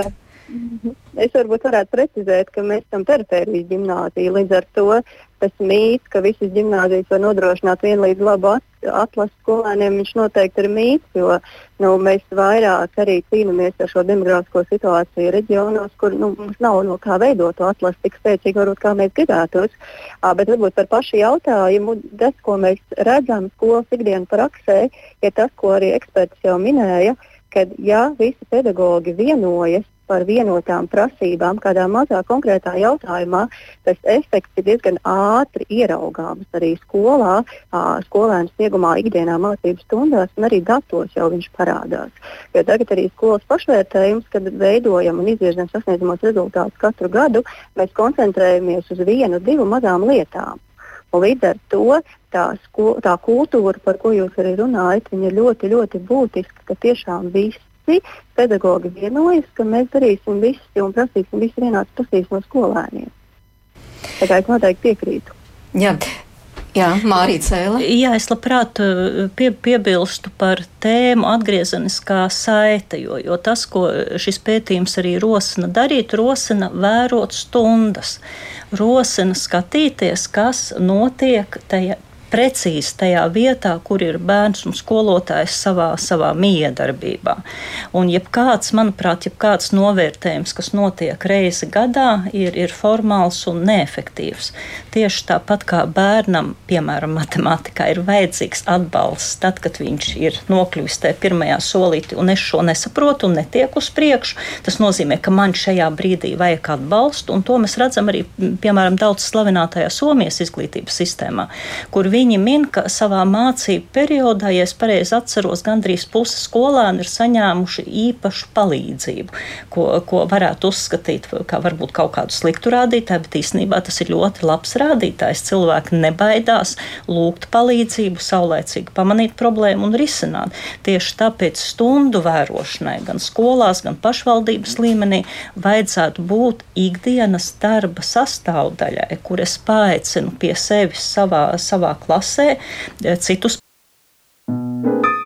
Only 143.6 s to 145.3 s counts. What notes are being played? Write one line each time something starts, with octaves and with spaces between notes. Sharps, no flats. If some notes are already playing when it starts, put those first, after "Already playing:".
B2
A3 A#3 C4 D4 G#4 B4
D#6 A6 D7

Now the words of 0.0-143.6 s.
Varētu. Es varbūt varētu precizēt, ka mēs esam perifērijas gimnāzija. Līdz ar to tas mīts, ka visas gimnāzijas var nodrošināt vienlīdz labu atlasu skolēniem, viņš noteikti ir mīts, jo nu, mēs vairāk arī cīnāmies ar šo demografisko situāciju reģionos, kur nu, mums nav no kā veidot to atlasu tik spēcīgi, varbūt kā mēs gribētos. À, bet varbūt par pašu jautājumu, tas, ko mēs redzam skolas ikdienas praksē, ir tas, ko arī eksperts jau minēja, ka ja visi pedagoģi vienojas par vienotām prasībām kādā mazā konkrētā jautājumā, tas efekts ir diezgan ātri ieraugāms arī skolā, skolēnu sniegumā, ikdienā mācību stundās, un arī datos jau viņš parādās. Jo tagad arī skolas pašvērtējums, kad veidojam un izvirzam sasniedzamos rezultātus katru gadu, mēs koncentrējamies uz vienu, divu mazām lietām. Un līdz ar to tā, sko, tā kultūra, par ko jūs arī runājat, ir ļoti, ļoti būtiska, ka tiešām viss visi pedagoģi vienojas, ka mēs darīsim visu un prasīsim visu vienādas prasības no skolēniem. Tā kā es noteikti piekrītu. Jā. Jā, Mārija Cēlā. Jā, es labprāt eh, pie, piebilstu par tēmu atgriezeniskā saite, jo, jo tas, ko šis pētījums arī rosina darīt, rosina vērot stundas, rosina skatīties, kas notiek tajā, precīzi tajā vietā, kur ir bērns un skolotājs savā, savā miedarbībā. Un jebkāds, manuprāt, jebkāds novērtējums, kas notiek reizi gadā, ir, ir formāls un neefektīvs. Tieši tāpat kā bērnam, piemēram, matemātikā, ir vajadzīgs atbalsts tad, kad viņš ir nokļuvis tajā pirmajā solītī, un es šo nesaprotu un netieku uz priekšu. Tas nozīmē, ka man šajā brīdī vajag atbalstu, un to mēs redzam arī, piemēram, daudz slavinātajā Somijas izglītības sistēmā, kur viņi min, ka savā mācību periodā, ja es pareizi atceros, gandrīz puse skolēni ir saņēmuši īpašu palīdzību, ko, ko varētu uzskatīt kā varbūt kaut kādu sliktu rādītāju, bet īstenībā tas ir ļoti labs rādītājs. Cilvēki nebaidās lūgt palīdzību, saulēcīgi pamanīt problēmu un risināt. Tieši tāpēc stundu vērošanai gan skolās, gan pašvaldības līmenī vajadzētu būt ikdienas darba sastāvdaļai, kur es paaicinu pie sevis savā, savā klasē eh, citus